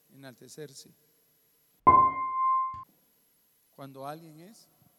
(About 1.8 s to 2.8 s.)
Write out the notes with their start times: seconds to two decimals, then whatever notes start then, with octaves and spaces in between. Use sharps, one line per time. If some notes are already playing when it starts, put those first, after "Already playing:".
1.87 C6